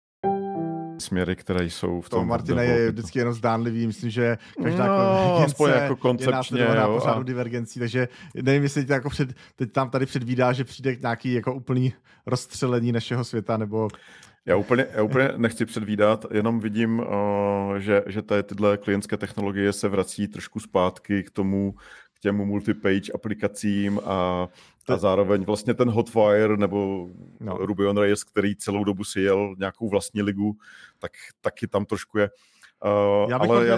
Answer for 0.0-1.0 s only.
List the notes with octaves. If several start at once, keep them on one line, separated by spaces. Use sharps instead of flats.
G3 G5
E3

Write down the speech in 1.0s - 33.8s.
směry, které jsou v tom. To Martina je vždycky jenom zdánlivý, myslím, že každá no, aspoň jako koncepčně, je jo, pořádu a... divergencí, takže nevím, jestli jako před, teď tam tady předvídá, že přijde k nějaký jako úplný rozstřelení našeho světa, nebo já úplně, já úplně nechci předvídat, jenom vidím, uh, že, že tady tyhle klientské technologie se vrací trošku zpátky k tomu, těm multipage aplikacím a a zároveň vlastně ten Hotwire nebo no. Ruby on Rails, který celou dobu si jel nějakou vlastní ligu, tak taky tam trošku je. Uh, já ale já